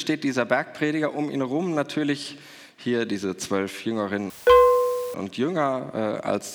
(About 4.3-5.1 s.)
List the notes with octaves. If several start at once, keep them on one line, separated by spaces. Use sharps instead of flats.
B4 C6